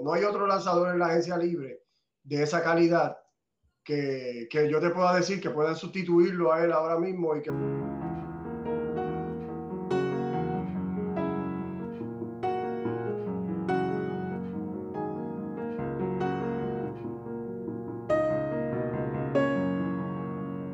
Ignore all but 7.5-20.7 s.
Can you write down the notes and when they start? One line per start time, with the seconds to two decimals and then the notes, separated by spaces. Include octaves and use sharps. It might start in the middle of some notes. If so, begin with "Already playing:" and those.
Already playing: C#2 C#3 E3 G#3
7.61 G#3
7.81 C#2
8.01 E2
8.22 E2
8.45 A#3
8.65 D#3 A#3 A#4
8.86 E2
8.96 F#4 F#5
9.08 E2
9.28 A#3
9.49 E2
9.70 F#3
9.91 C#3 F#4 F#5
10.12 A#3
10.33 E2
10.54 F#2
10.75 F#2
10.96 G#3
11.16 C#3 E4 E5
11.38 F#2
11.59 F#2
11.80 A#3
12.00 A#2
12.21 A#2
12.43 A#3 F#4 F#5
12.63 A#3
12.85 A#2
13.06 G#3
13.26 F#2
13.48 E3
13.68 C#3 F#4 F#5
13.90 G#3
14.10 F#2
14.31 A#3
14.53 G#2
14.73 F#3
14.94 D#3 G#4 G#5
15.15 A#3
15.37 G#2
15.57 A#3
15.78 C#2
15.99 F#3
16.20 C#3 F#4 F#5
16.41 A#3
16.62 C#2
16.83 A#2
17.04 A#2
17.26 A#3
17.46 F#3
17.67 A#2
17.88 A#2
18.09 C#2 D#4 D#5
18.30 C#2
18.51 A#3
18.72 B2
18.93 C#2
19.14 C#2
19.35 A#3 C#4 C#5
19.55 F#2
19.77 E3
19.98 C#3
20.19 A#3
20.40 F#2